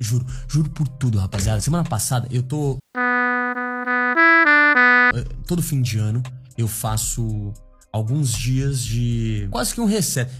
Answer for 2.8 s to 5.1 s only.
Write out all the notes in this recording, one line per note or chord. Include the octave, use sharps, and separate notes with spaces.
B3
B3
B3
E4
D4
B3